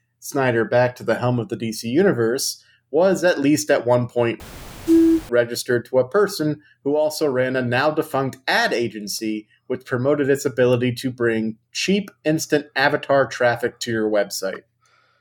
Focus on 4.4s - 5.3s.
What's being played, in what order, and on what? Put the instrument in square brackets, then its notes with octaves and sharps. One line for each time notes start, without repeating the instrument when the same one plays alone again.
[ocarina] E4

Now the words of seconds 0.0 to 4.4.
Snyder back to the helm of the DC Universe, was at least at one point